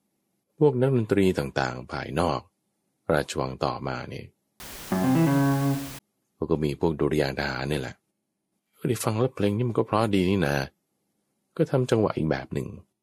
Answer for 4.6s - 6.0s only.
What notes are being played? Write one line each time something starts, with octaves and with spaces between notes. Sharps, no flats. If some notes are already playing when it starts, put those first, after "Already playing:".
F#2
C3
E3
C#3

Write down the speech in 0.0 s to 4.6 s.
พวกนักดนตรีต่างๆ ภายนอกราชวังต่อมาเนี่ย